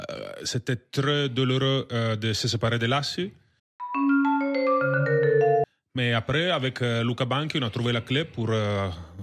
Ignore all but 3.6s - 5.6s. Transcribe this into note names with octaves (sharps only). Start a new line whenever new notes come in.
B5
C#4
F6
A5
C#5
C5
D6
C#3
D3
A#4
A4
F5